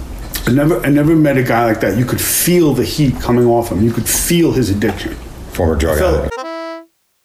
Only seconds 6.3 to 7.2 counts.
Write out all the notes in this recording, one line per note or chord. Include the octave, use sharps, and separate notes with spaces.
A#4
C4
E4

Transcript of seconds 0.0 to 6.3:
I never I never met a guy like that. You could feel the heat coming off him. You could feel his addiction. Former drug addict.